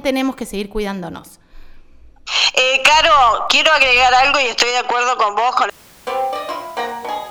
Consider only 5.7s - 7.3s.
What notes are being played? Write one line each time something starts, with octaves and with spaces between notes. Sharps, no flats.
B3 C4 G4
D5 D#5
E4 F4
A#3 F#5 A#5
B2 G#4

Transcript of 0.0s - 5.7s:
tenemos que seguir cuidándonos. Eh, Caro, quiero agregar algo y estoy de acuerdo con vos con